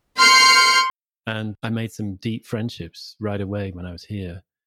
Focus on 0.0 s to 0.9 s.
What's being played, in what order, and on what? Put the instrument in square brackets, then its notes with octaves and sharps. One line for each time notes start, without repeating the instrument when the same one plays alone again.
[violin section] C6 F6 G6 C7 C#7